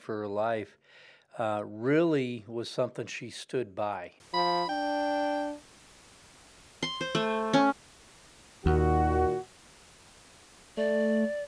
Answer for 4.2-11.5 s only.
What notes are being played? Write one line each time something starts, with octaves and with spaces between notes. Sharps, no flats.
F3 B5
D4 G5
C6
C5
A3
C#4
D#2 A#2 D#3 F#4
A3 D5